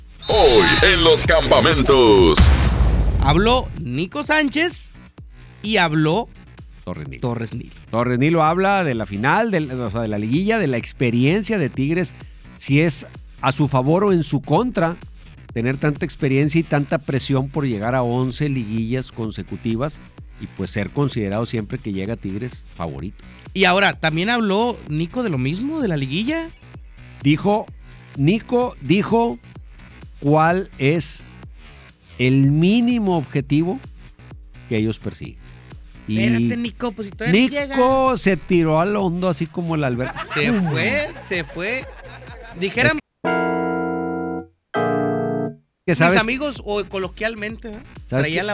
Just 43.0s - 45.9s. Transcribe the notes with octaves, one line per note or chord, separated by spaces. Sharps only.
F2 E4 A#4 F#5 F6 C7
A#1 D3 A#3 G#4 E5 G6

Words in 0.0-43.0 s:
Hoy en los campamentos. Habló Nico Sánchez y habló Torres Nilo. Torres Nil. Torres Nilo habla de la final, o sea, de la liguilla, de la experiencia de Tigres, si es a su favor o en su contra tener tanta experiencia y tanta presión por llegar a 11 liguillas consecutivas y pues ser considerado siempre que llega Tigres favorito. Y ahora, también habló Nico de lo mismo, de la liguilla. Dijo, Nico dijo cuál es el mínimo objetivo que ellos persiguen. Y Espérate, Nico, pues si todavía Nico se tiró al hondo así como el Alberto. Se fue, se fue. Dijeran